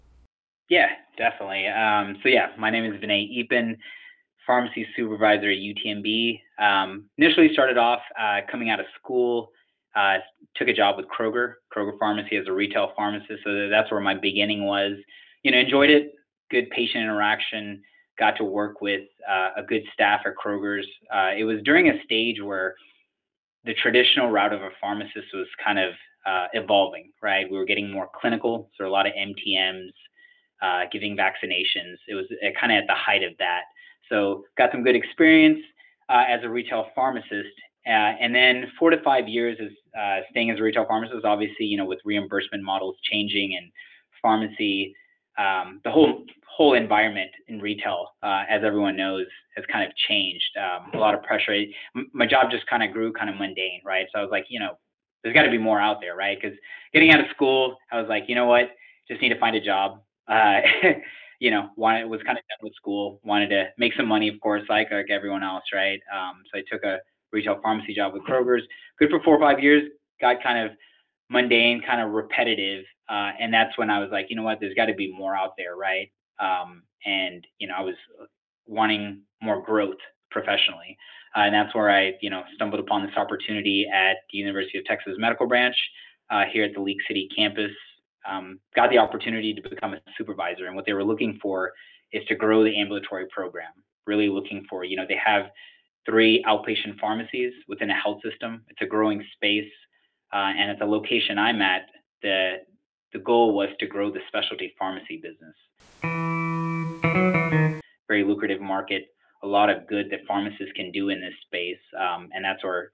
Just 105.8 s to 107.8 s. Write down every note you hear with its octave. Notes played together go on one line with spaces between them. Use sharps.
E3
E3
F#3
E3
D#3